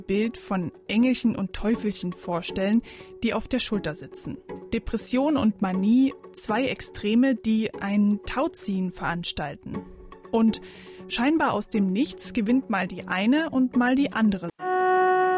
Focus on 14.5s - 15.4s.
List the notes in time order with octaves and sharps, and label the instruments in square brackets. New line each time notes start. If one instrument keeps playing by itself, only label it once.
[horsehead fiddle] F#4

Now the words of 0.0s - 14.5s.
Bild von Engelchen und Teufelchen vorstellen, die auf der Schulter sitzen. Depression und Manie, zwei Extreme, die ein Tauziehen veranstalten. Und scheinbar aus dem Nichts gewinnt mal die eine und mal die andere